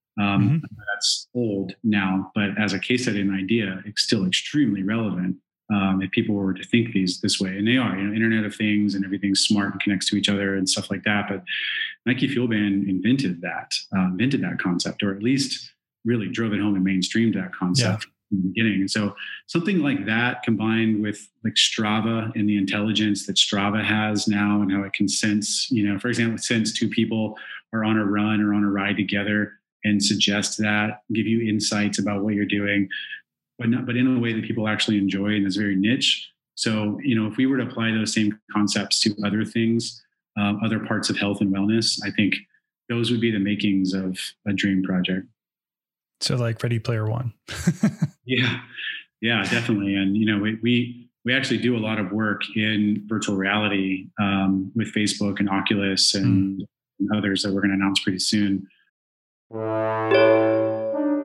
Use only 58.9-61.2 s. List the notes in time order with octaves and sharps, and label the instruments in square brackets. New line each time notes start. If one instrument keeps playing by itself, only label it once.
[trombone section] A2
[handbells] G4 C#5
[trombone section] D4 D#4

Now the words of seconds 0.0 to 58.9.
Um, mm-hmm. That's old now, but as a case study and idea, it's still extremely relevant um, if people were to think these this way, and they are, you know, Internet of Things and everything's smart and connects to each other and stuff like that. But Nike Fuel Band invented that, uh, invented that concept, or at least really drove it home and mainstreamed that concept. Yeah. The beginning. And so something like that combined with like Strava and the intelligence that Strava has now and how it can sense, you know, for example, sense two people are on a run or on a ride together and suggest that, give you insights about what you're doing but not, but in a way that people actually enjoy and is very niche. So, you know, if we were to apply those same concepts to other things, uh, other parts of health and wellness, I think those would be the makings of a dream project. So, like Ready Player One. yeah, yeah, definitely. And you know, we we we actually do a lot of work in virtual reality um, with Facebook and Oculus and, mm. and others that we're going to announce pretty soon.